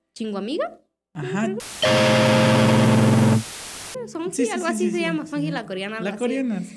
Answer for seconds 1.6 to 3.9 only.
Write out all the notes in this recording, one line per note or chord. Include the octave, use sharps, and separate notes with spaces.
A2 C3 C5 D#5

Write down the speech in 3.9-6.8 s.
Son, sí, algo así se llama. Son la coreana. La coreana.